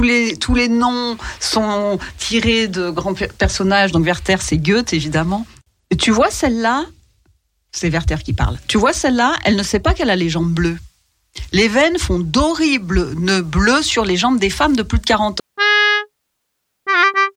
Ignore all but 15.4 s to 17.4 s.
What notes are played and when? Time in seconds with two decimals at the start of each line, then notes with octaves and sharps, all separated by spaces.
15.59 G#4
16.88 G4
16.96 F4
17.03 G4
17.16 G4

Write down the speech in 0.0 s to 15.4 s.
les tous les noms sont tirés de grands pe- personnages. Donc Werther, c'est Goethe évidemment. Et tu vois celle-là, c'est Werther qui parle. Tu vois celle-là, elle ne sait pas qu'elle a les jambes bleues. Les veines font d'horribles nœuds bleus sur les jambes des femmes de plus de 40